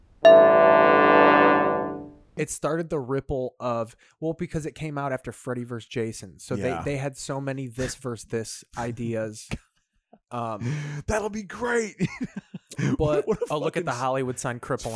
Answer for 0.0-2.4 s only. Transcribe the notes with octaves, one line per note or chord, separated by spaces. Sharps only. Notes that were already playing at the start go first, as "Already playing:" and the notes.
A1 G2 D3 E5